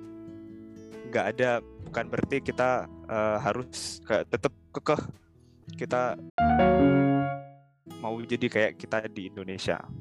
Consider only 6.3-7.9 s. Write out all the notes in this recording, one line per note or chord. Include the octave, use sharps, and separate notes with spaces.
D#2 F5
F#5
F#3 C#5 F5
C#3